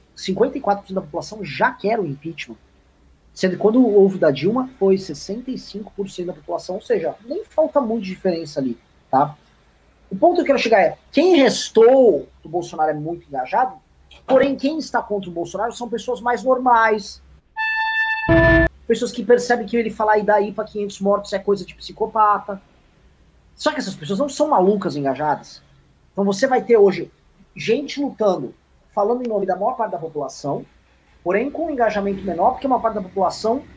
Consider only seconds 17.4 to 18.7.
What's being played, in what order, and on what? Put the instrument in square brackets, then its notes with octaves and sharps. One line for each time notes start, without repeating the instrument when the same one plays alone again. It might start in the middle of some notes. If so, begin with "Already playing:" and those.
[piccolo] A5
[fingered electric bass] F1 A#1 D#3 [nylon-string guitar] E4 [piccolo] A6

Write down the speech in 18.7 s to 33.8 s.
pessoas que percebem que ele falar e daí para 500 mortos é coisa de psicopata. Só que essas pessoas não são malucas engajadas. Então você vai ter hoje gente lutando, falando em nome da maior parte da população, porém com um engajamento menor, porque uma parte da população